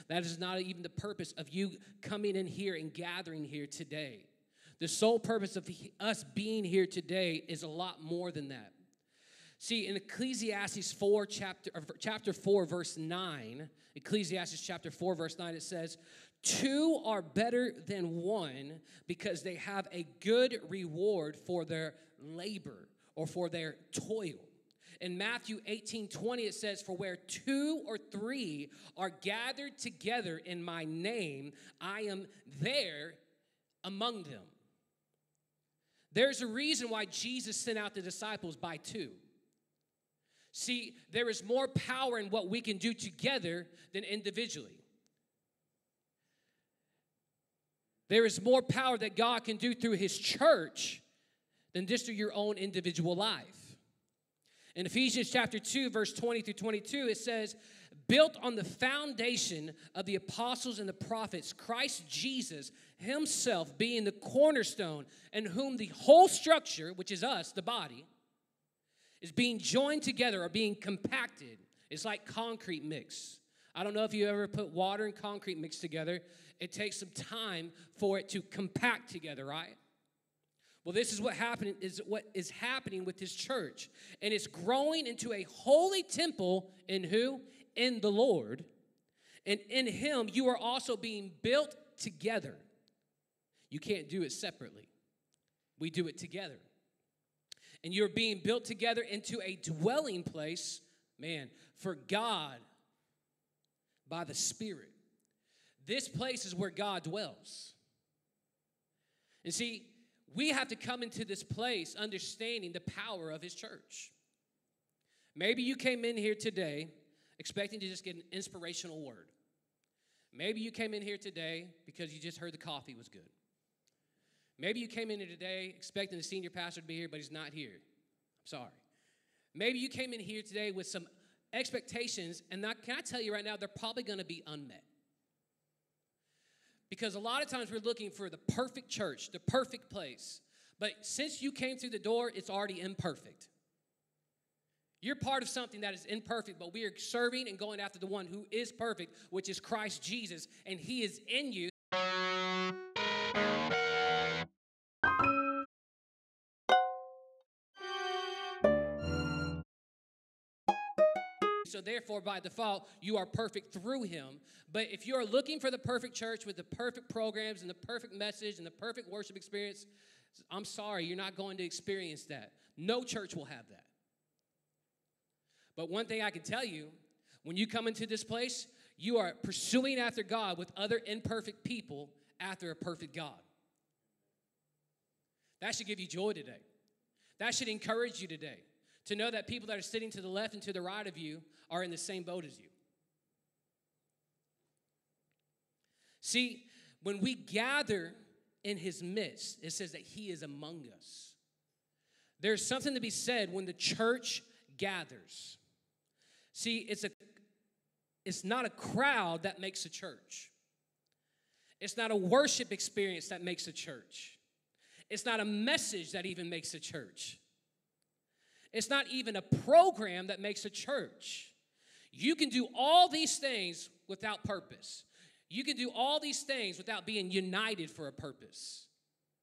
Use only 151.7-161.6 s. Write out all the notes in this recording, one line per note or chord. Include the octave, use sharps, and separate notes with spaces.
F#3 C#5
F#4
G#3 A#4 B4
D#2 G#3
E2 A#4 F#5
C6 D#6 G6
C#4 E6 D#7
C5 F#5
F#4 G4 G6
D2 D5
E2 D3 F6
G#5
D#5
F#5
G#4